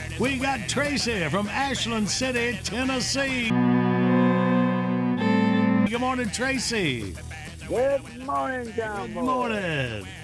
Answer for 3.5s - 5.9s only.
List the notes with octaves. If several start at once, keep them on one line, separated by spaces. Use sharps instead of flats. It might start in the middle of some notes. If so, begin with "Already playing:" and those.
Already playing: B2 F#3 B3
C5
A2 G3 C4 A4